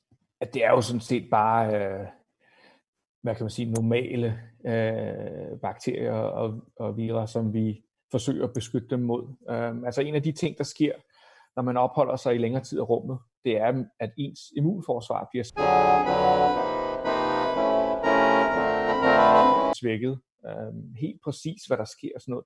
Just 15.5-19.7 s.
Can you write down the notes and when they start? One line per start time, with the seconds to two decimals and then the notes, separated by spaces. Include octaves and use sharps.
15.57 F2 D3 F#3 G#4 G#5
16.05 F2 D3 F#3 B4 B5
16.55 C3 F3 A#3 D#4
17.04 C3 F3 A#3 D#4 B4 B5
17.54 C3 F3 A3 C#4 E4
18.03 C3 F3 A3 C#4 E4 A#4 A#5
18.53 F2 D3 F3 A3 C4
18.88 B5
19.01 F2 D3 F3 A3 C4 A#4 A#5
19.18 B4 B5
19.34 B4 B5
19.51 D#3 G#3 C#4 E4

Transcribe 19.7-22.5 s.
svækket. Øh, helt præcis, hvad der sker og sådan noget.